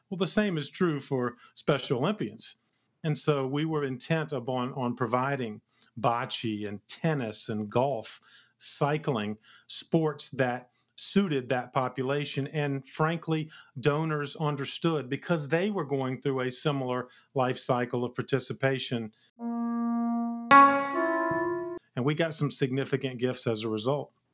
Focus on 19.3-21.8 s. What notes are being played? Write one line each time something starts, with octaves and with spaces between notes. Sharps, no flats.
A#3
C#4
E4 F4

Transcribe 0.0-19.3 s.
Well, the same is true for Special Olympians. And so we were intent upon on providing bocce and tennis and golf, cycling, sports that suited that population. And frankly, donors understood because they were going through a similar life cycle of participation